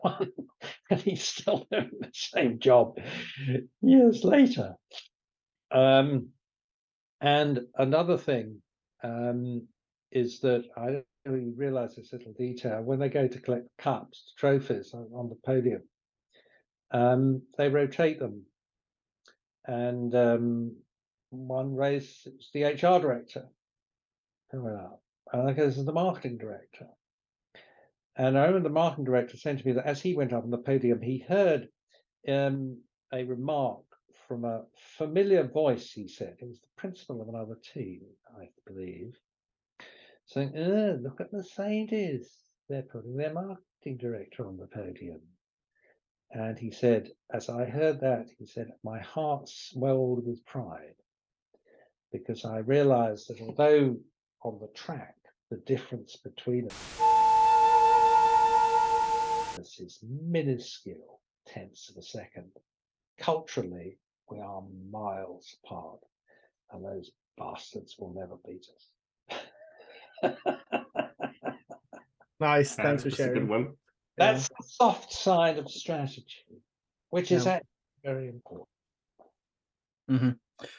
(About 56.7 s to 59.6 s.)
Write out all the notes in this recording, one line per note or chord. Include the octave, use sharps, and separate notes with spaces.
A#4 A5